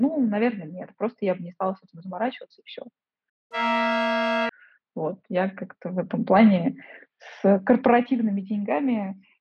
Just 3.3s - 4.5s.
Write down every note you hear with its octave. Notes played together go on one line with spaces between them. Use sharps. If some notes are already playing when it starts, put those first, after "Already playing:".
A#3 E5